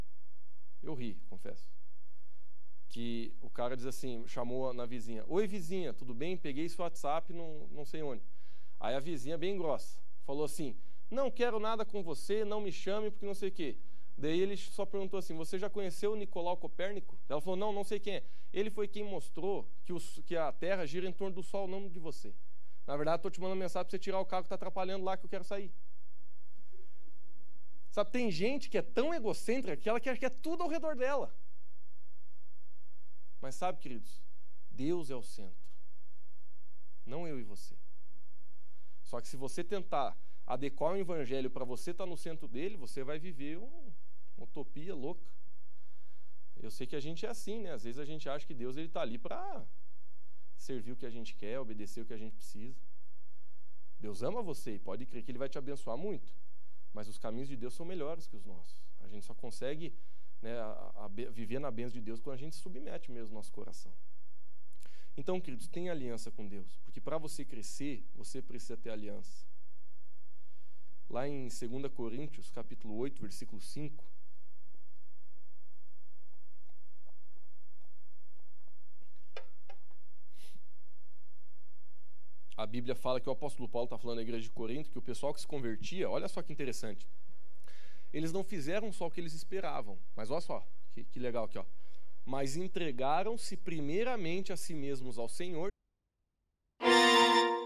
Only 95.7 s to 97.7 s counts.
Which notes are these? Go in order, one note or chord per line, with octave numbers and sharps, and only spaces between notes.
A#3 B3 F4 A#5 A6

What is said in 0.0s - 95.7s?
Eu ri, confesso. Que o cara diz assim, chamou na vizinha: Oi, vizinha, tudo bem? Peguei seu WhatsApp, não, não sei onde. Aí a vizinha, bem grossa, falou assim: Não quero nada com você, não me chame, porque não sei o quê. Daí ele só perguntou assim: Você já conheceu o Nicolau Copérnico? Ela falou: Não, não sei quem é. Ele foi quem mostrou que, os, que a Terra gira em torno do Sol, não de você. Na verdade, estou te mandando mensagem para você tirar o carro que está atrapalhando lá, que eu quero sair. Sabe, tem gente que é tão egocêntrica que ela quer que é tudo ao redor dela. Mas sabe, queridos, Deus é o centro. Não eu e você. Só que se você tentar adequar o evangelho para você estar tá no centro dele, você vai viver um, uma utopia louca. Eu sei que a gente é assim, né? Às vezes a gente acha que Deus ele está ali para servir o que a gente quer, obedecer o que a gente precisa. Deus ama você e pode crer que Ele vai te abençoar muito. Mas os caminhos de Deus são melhores que os nossos. A gente só consegue né, a, a, viver na bênção de Deus quando a gente submete mesmo nosso coração. Então, queridos, tenha aliança com Deus, porque para você crescer, você precisa ter aliança. Lá em 2 Coríntios, capítulo 8, versículo 5, a Bíblia fala que o apóstolo Paulo está falando na igreja de Corinto que o pessoal que se convertia, olha só que interessante, eles não fizeram só o que eles esperavam, mas olha só que, que legal aqui, ó. Mas entregaram-se primeiramente a si mesmos ao Senhor.